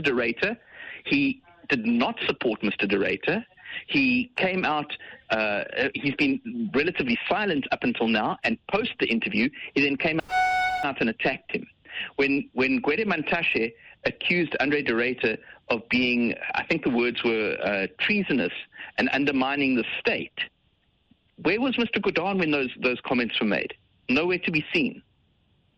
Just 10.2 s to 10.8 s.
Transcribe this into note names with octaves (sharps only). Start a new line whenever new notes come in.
F#5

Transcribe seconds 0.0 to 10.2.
De Ruyter, he did not support Mr. De Ruyter. He came out, uh, he's been relatively silent up until now, and post the interview, he then came